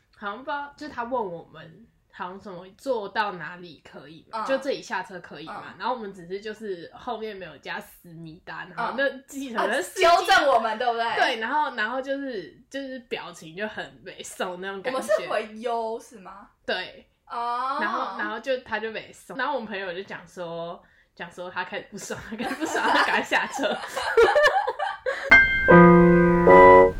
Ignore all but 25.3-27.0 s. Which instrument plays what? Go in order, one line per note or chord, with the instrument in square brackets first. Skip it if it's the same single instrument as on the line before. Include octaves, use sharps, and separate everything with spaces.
[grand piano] G6 C7
F3 B4 C5
[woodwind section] F#2 B5